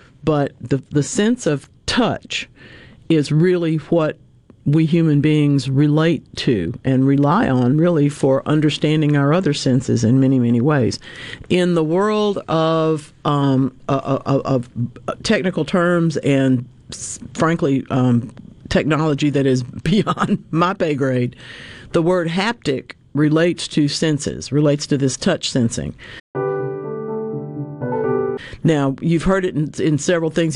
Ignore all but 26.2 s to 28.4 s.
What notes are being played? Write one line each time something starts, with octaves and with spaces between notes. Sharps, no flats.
D3 G4 B4
D3
A3
A3
D3
D3
B2 B4
A4
B2 G4 B4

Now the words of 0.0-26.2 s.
but the the sense of touch is really what we human beings relate to and rely on really for understanding our other senses in many many ways in the world of um, uh, uh, of technical terms and frankly um, technology that is beyond my pay grade the word haptic relates to senses, relates to this touch sensing.